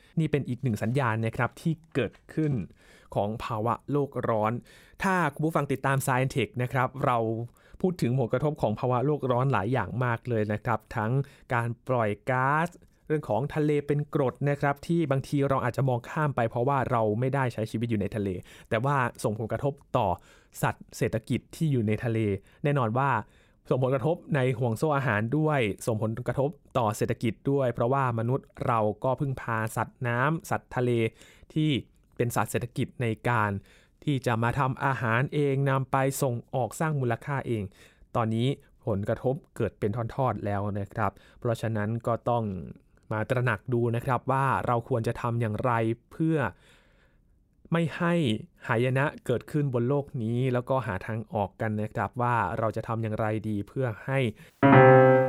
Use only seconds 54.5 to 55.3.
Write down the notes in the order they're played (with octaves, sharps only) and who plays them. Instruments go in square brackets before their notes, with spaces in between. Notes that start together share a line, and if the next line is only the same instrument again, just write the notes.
[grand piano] C#3
C3